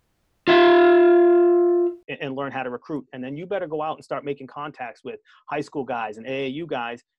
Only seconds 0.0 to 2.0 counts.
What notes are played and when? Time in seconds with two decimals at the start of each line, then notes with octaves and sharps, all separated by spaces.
0.48 F4 E5 F5